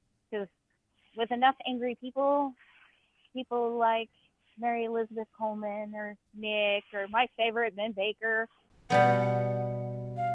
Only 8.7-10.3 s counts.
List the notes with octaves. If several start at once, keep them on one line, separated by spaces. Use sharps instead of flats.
B2 G3 B3 F#5
F5